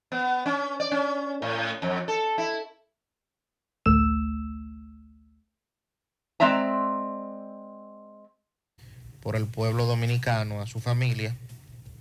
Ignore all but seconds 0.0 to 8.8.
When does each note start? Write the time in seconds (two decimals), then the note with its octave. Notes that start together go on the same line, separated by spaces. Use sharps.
0.12 B3
0.46 C#4
0.80 D5
0.91 C#4
1.42 A2
1.82 F2
2.08 A4
2.38 E4
3.86 A1 D2 A3 E6 E7
6.40 G#3 C4 D5 E5 A#5